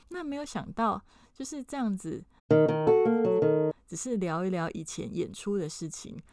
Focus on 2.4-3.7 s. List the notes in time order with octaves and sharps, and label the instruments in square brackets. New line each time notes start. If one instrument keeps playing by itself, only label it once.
[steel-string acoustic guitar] D#3
D#3
[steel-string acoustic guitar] F#4 [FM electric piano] A4
[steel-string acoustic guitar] A#3
F#3
D#3